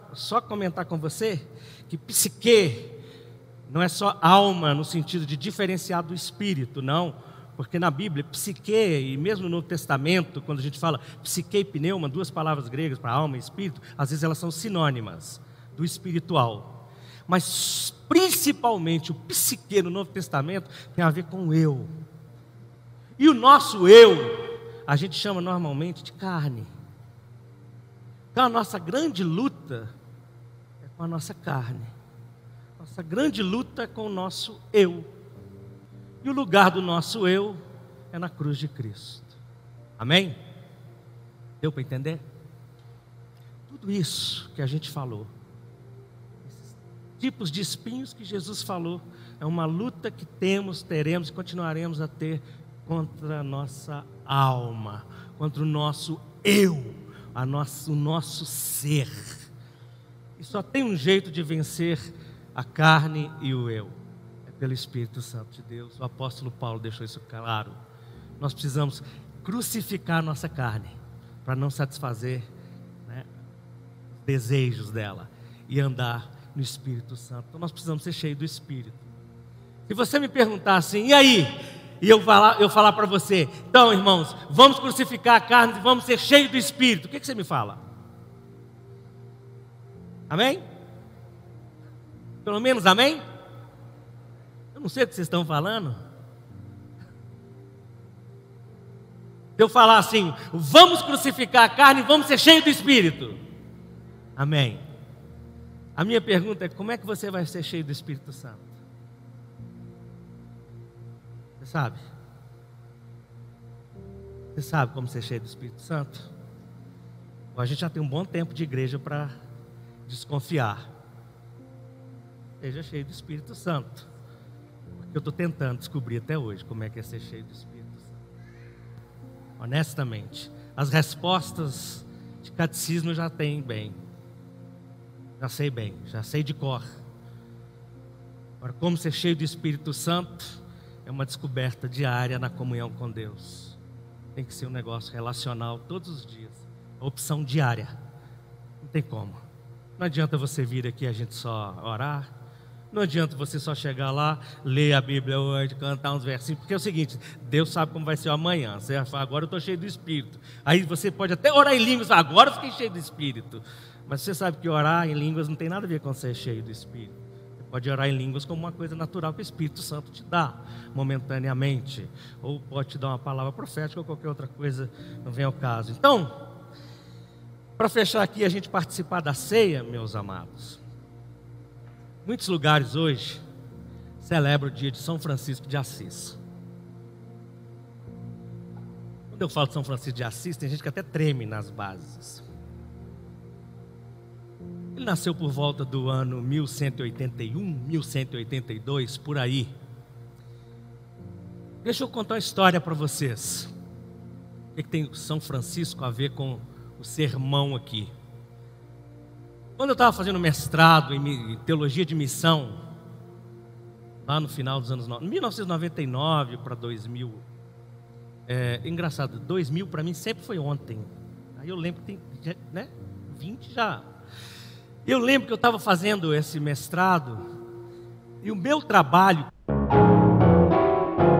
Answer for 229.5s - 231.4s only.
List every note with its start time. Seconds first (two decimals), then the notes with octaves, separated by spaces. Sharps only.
229.69 C#2
229.90 A#1 G#2 C#3 F5 G#5 A#5
230.40 F2 E3 C#5 F#5
230.71 E4 F#4 G4 C#5
231.18 G1 F3 B3 F4 E5 G#5